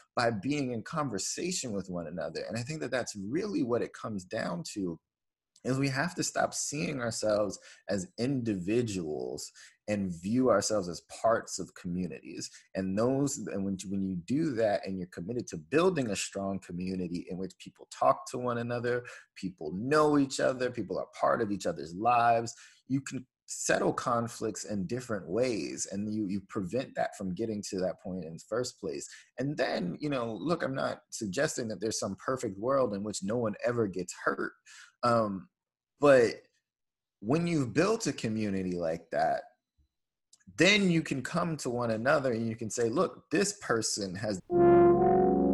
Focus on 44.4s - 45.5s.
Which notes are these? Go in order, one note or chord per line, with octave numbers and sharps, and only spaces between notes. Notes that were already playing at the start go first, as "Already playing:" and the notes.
C#2 C#3 F#3 B3 F4
F#4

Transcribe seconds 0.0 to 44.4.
by being in conversation with one another. And i think that that's really what it comes down to is we have to stop seeing ourselves as individuals and view ourselves as parts of communities. And those and when, when you do that and you're committed to building a strong community in which people talk to one another people know each other people are part of each other's lives you can settle conflicts in different ways. And you you prevent that from getting to that point in the first place. And then you know look i'm not suggesting that there's some perfect world in which no one ever gets hurt um, but when you've built a community like that then you can come to one another and you can say look this person has